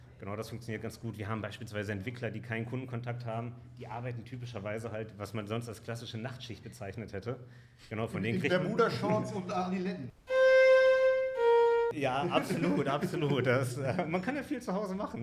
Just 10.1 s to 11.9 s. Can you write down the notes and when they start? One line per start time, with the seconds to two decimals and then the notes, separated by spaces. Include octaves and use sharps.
10.29 C5
11.36 A#4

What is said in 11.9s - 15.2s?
Ja, absolut, absolut. Das, äh, man kann ja viel zu Hause machen.